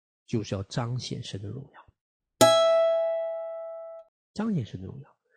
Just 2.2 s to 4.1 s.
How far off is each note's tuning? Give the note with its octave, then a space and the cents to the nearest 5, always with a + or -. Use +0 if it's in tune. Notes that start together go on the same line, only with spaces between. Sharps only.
E5 +0 G#5 +0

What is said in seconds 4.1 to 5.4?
彰显神的荣耀。